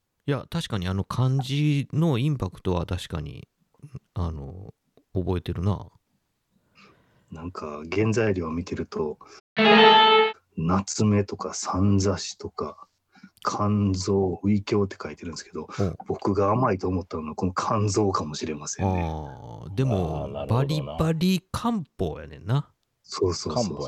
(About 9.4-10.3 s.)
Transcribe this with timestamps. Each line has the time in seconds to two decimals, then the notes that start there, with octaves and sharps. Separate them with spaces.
9.58 A3
9.65 G#4
9.71 A#3
9.78 A4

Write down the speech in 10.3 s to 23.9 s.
夏目とか三座子とか、肝臓、ウイキョウって書いてるんですけど、うん僕が甘いと思ったのはこの肝臓かもしれませんね。ああ、であもバリバリ漢方やねんな。そうそう漢そうそう。